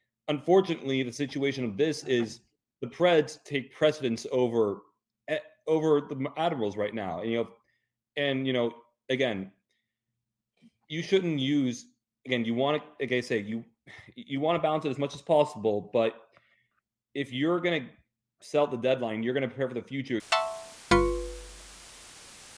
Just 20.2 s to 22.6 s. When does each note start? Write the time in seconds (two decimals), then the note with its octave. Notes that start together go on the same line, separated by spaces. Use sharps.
20.32 E5 F#5 A5 C6 C#6 E6
20.91 G1 F4 B4 C6 C#6 C#7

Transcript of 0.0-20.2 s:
unfortunately, the situation of this is the Preds take precedence over eh, over the Admirals right now. And you know, and you know, again, you shouldn't use again. You want to, like I say, you you want to balance it as much as possible. But if you're going to sell the deadline, you're going to prepare for the future.